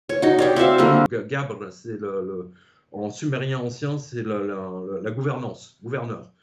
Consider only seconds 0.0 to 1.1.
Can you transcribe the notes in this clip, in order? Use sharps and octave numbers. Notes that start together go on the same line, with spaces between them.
C#5
D#4 F#4
G4 C#5 D5
C4 F#4 E5 F5
D3 G3 A#3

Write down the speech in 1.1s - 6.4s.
Gabre, c'est le, en sumérien ancien, c'est la, la, gouvernance, gouverneur.